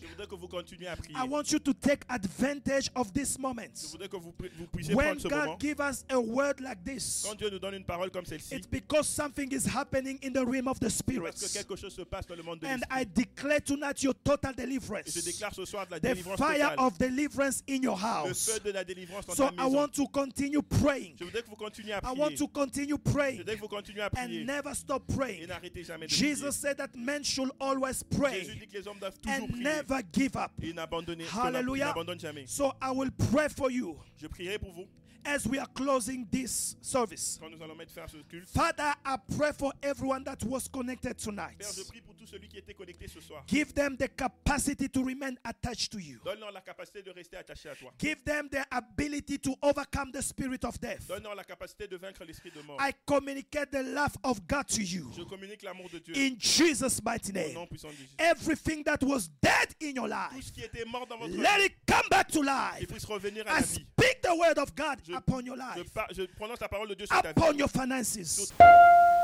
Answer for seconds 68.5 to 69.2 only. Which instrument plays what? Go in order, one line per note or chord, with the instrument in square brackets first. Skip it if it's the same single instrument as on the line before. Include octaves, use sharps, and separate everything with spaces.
[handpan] F5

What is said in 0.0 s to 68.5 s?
Je voudrais que vous continuiez à prier. I want you to take advantage of this moment. Je moment. voudrais que vous, vous puissiez When prendre ce moment. God gives us a word like this, Quand Dieu nous donne une parole comme celle-ci, it's because something is happening in the realm of the spirit. And. I declare tonight your total deliverance. déclare ce soir de la The fire of deliverance in your Le house. feu de la délivrance dans So I want to continue praying. I prier. want to continue Je praying and never stop Et praying. Jesus said that men should always Jésus pray dit que les hommes doivent toujours and prier. never give up. Hallelujah. So I will pray for you As we are closing this service. quand nous allons mettre fin à ce culte. Father, I pray for everyone that was connected tonight. Père, je prie pour tout celui qui était connecté ce soir. Give them the capacity to remain attached to you. Donne-leur la capacité de rester attaché à toi. Give them the ability to overcome the spirit of death. Donne-leur la capacité de vaincre l'esprit de mort. I communicate the love of God to you. Je communique l'amour de Dieu In Jesus' mighty au nom name. puissant de Jésus. Everything that was dead in your Tout life, ce qui était mort dans votre let vie, it come back to life. puisse revenir à I la vie. speak the word of God Je, upon your je, life, par- je prononce la parole de Dieu sur ta vie, upon your sur finances.